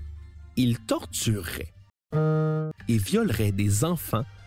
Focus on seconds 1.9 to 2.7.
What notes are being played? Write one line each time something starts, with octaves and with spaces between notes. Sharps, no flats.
D#3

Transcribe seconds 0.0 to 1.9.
Ils tortureraient